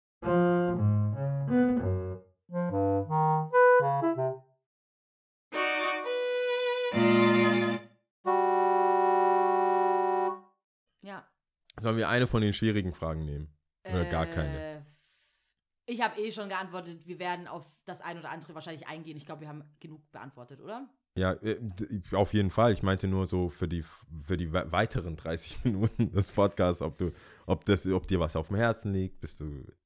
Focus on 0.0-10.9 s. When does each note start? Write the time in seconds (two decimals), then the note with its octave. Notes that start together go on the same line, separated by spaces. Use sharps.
0.23 F3
0.76 G#2
1.15 C#3
1.50 B3
1.80 F#2
2.52 F3
2.71 G2
3.07 D#3
3.53 B4
3.81 C#3
4.02 E4
4.17 C3
5.53 D#4 F#4 D5
6.05 B4
6.92 A#2 G#3 F4 D5 A6
8.26 G3 F#4